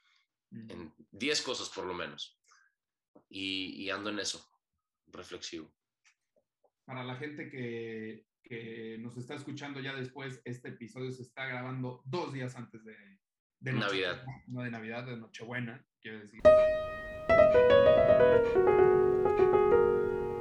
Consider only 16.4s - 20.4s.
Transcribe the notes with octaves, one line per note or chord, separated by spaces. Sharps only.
D#5
E5
D#5
B4
C#5
D#5
E5
D#5
B4
A#4
F#4
G#4
F#4
G#4
F#4
G#4
A#4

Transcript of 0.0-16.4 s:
En diez cosas por lo menos. Y, y ando en eso, reflexivo. Para la gente que, que nos está escuchando ya después, este episodio se está grabando dos días antes de, de Navidad. No de Navidad, de Nochebuena, quiero decir.